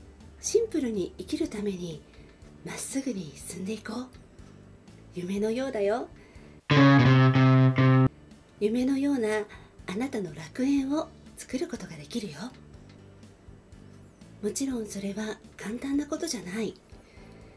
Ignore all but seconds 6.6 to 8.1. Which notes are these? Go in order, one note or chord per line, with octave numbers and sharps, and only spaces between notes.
D3
C#3
B2
C3
C3
C3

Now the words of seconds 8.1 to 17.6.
夢のようなあなたの楽園を作ることができるよ。もちろんそれは簡単なことじゃない。